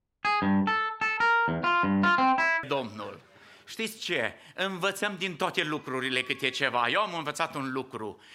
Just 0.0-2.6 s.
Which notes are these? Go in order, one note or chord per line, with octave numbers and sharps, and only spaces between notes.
G#4
G2
A4
A4
A#4
E2
F4
G2
F4
C4
E4